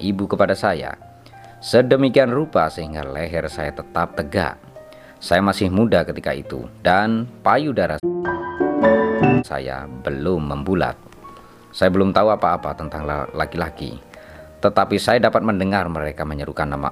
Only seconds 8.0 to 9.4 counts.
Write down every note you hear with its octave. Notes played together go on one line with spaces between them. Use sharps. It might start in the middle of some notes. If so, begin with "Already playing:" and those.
F3
B5 G6
D4 F#4
A3 C#5 B5 A6
E1 D3 G4 F#5 E7